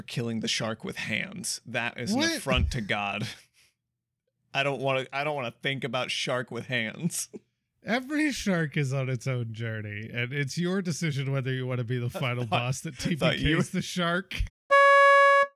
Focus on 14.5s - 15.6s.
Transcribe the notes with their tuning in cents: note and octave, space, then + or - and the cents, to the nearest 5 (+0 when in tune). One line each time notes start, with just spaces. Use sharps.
C#5 +15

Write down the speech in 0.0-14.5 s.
killing the shark with hands. That is What? an affront to God. I don't want to. I don't want to think about shark with hands. Every shark is on its own journey, and it's your decision whether you want to be the final boss that thought TPKs the shark.